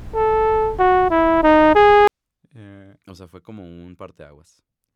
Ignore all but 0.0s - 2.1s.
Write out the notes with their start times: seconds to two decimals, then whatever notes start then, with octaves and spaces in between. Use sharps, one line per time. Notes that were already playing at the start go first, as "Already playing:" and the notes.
0.15 A4
0.79 F#4
1.10 E4
1.43 D#4
1.75 G#4